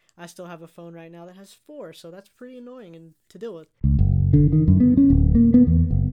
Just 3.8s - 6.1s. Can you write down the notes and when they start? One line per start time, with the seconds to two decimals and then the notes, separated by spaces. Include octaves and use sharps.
3.84 C#2
3.99 F#1
4.33 D3
4.53 D#3
4.68 F#2
4.80 B3
4.97 C#4
5.10 D1
5.35 A#3
5.54 B3
5.67 E2
5.91 F#1